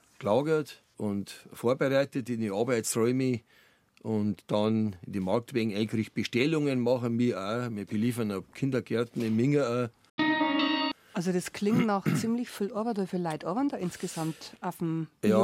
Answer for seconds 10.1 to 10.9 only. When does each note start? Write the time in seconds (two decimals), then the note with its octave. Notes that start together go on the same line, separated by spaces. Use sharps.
10.19 D#4
10.40 C#4
10.59 D#4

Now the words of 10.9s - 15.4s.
Also das klingt nach ziemlich viel Arbeit. Wie viele Leute arbeiten da insgesamt auf dem Ja.